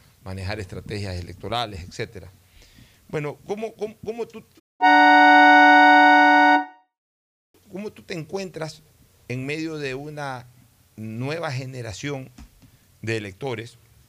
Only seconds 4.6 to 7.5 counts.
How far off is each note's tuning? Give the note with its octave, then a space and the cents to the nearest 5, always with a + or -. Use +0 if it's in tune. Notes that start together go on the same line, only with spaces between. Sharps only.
D4 +0 F#5 +0 A#5 +0